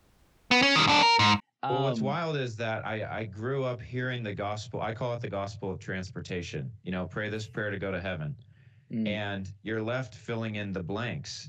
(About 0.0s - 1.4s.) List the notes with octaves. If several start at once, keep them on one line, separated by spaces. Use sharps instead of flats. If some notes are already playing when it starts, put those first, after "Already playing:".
B3
C#4
D#3 G3
F#2 D4
A#4
G#2